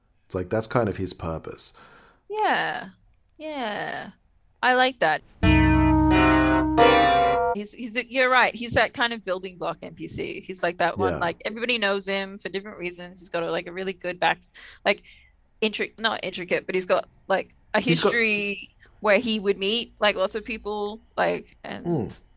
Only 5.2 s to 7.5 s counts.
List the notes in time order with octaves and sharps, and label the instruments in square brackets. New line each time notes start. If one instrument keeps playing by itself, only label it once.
[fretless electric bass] C2 F#2 [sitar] A3 [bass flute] D#4
[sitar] C3 F#3
[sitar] C#3 G3 C4 [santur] A#3 A#4 B4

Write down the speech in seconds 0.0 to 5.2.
It's like that's kind of his purpose. Yeah, yeah. I like that.